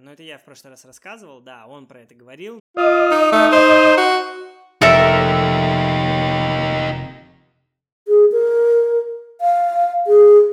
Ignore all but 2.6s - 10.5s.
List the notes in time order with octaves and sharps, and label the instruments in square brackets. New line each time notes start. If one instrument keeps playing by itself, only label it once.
[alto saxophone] F4 [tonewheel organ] D#5
[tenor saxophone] D#4
[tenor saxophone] A3 [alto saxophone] D#4
[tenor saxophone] C5
F#4
[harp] F1 [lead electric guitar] D#4 G4 [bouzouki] A4 A#4 E5
[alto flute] G#4
A#4
F5
G#4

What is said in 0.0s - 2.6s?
ну, это я в прошлый раз рассказывал, да, он про это говорил,